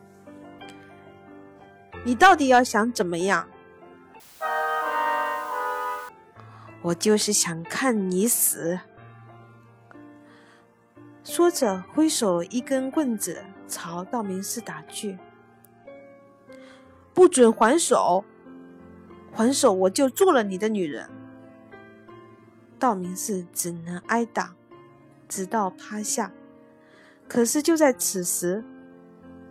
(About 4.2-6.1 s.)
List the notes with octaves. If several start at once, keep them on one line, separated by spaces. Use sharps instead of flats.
A#3 F#4 D#5 F#5 G5
B3 D4 D#4 A#4 C5
D4 G#4 B4 B5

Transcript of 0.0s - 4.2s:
你到底要想怎么样？